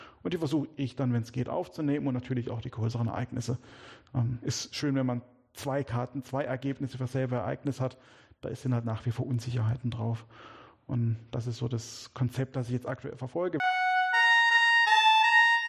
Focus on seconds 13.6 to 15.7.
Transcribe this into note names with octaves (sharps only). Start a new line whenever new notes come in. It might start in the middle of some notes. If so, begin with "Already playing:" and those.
Already playing: F#5
A#5
A#5
A5
A#5